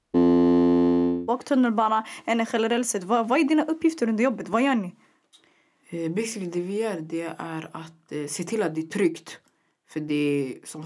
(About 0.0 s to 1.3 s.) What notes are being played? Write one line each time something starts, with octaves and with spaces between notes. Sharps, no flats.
F2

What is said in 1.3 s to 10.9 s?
åkt tunnelbana. Eller generellt sett, vad, vad är dina uppgifter under jobbet? Vad gör ni? Eh, Basically det vi gör det är att se till att det är tryggt. För det är som